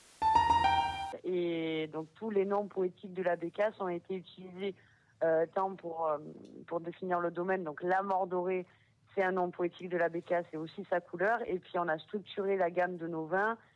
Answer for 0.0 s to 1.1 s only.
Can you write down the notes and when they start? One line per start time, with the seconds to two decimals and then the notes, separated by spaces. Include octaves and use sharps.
0.22 A5
0.35 A#5
0.50 A#5
0.64 G5